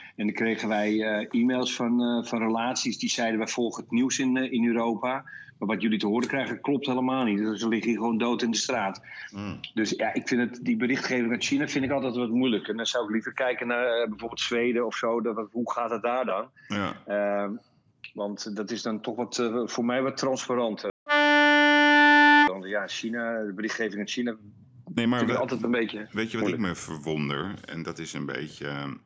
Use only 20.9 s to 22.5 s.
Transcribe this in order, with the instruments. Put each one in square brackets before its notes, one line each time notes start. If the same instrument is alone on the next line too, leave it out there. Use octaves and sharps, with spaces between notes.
[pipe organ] D4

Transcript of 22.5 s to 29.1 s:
Want ja, China, de berichtgeving uit China Nee, maar we, altijd een beetje. Weet je wat ik me verwonder? En dat is een beetje.